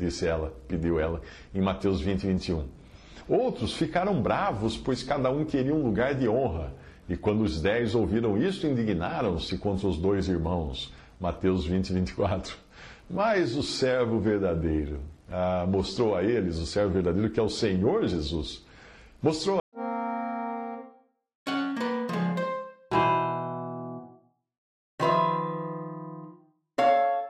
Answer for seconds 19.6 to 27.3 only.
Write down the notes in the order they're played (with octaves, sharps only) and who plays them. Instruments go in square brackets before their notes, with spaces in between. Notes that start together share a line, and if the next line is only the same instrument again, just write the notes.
[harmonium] A#3 C4 A#4
[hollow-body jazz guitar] C#4 F#5
A#3 B4
F3 G#3
C5
[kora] B2 E3 C5
[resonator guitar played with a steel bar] D#3 F3 B4 E5
A4 C#5 F5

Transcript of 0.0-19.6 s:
disse ela, pediu ela, em Mateus 20, 21. Outros ficaram bravos, pois cada um queria um lugar de honra. E quando os dez ouviram isso, indignaram-se contra os dois irmãos. Mateus 20, 24. Mas o servo verdadeiro, ah, mostrou a eles, o servo verdadeiro, que é o Senhor Jesus, mostrou